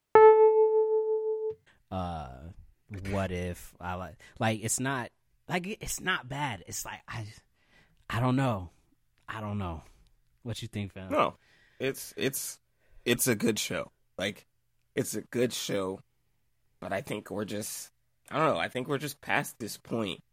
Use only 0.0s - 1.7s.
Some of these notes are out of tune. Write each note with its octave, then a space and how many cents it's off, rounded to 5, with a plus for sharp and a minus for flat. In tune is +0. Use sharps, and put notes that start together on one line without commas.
A4 -15